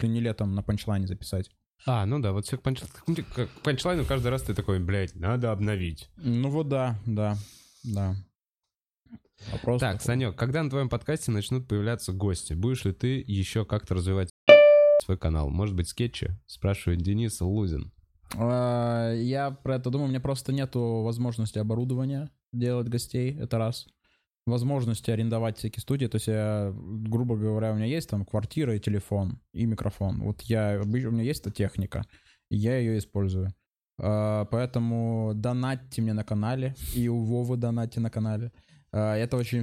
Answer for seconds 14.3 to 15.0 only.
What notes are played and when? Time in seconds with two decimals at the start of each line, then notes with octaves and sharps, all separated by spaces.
14.49 D5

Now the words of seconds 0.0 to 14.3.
ли не летом на панчлайне записать. А, ну да, вот все к панч- к панчлайну каждый раз ты такой, блядь, надо обновить. Ну вот да, да, да. Вопрос Так, такой. Санек, когда на твоем подкасте начнут появляться гости? Будешь ли ты еще как-то развивать